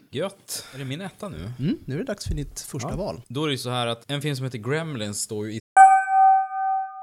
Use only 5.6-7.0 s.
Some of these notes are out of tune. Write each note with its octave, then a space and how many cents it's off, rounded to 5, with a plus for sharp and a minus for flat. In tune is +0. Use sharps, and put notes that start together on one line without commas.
G5 -35 D#6 -35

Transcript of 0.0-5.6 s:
Gött. Är det min etta nu? Mm, nu är det dags för ditt första Ja. val. Då är det ju så här att en film som heter Gremlins står ju i